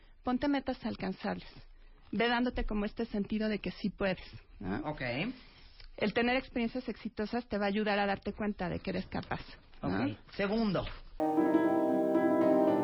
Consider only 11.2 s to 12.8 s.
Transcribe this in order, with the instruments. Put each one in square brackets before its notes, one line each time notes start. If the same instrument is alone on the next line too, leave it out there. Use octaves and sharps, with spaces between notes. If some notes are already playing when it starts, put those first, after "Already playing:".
Already playing: [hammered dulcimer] D#3 [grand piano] D4 D#4
[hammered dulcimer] G3 [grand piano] E4
[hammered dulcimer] C4 [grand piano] D#4
[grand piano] E4
[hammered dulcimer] D#3
G3 C4
[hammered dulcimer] D#3 [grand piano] E4
[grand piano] E4
[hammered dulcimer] G3 C4 [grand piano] D#4
[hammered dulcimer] B2 [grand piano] D4